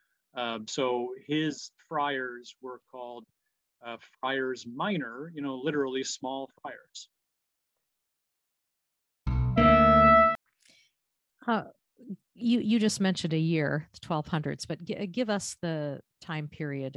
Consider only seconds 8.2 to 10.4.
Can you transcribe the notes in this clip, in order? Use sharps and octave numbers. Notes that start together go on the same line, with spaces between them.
B1
D2 A#3 E5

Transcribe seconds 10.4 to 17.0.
Uh, you you just mentioned a year, the 1200s, but g- give us the time period